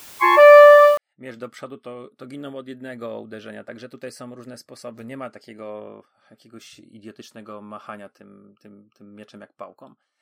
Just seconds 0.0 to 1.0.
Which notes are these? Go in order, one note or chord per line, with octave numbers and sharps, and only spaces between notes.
F4 G#5 A5 C6 C#6
D5